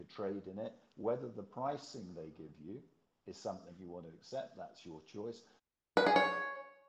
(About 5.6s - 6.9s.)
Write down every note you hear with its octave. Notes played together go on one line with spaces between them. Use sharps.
B4
G#4
C#5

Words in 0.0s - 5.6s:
a trade in it, whether the pricing they give you is something you want to accept, that's your choice.